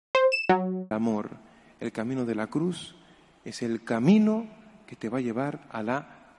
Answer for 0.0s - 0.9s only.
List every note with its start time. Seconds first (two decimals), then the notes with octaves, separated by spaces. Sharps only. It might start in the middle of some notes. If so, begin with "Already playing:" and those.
0.15 C5
0.32 E7
0.49 F#3